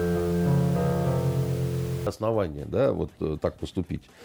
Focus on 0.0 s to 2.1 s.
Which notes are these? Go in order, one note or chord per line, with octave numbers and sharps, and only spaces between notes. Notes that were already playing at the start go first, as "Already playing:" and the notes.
Already playing: F2
F3
C#3
C#2
C3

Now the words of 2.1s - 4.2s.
основания, да, вот э, так поступить.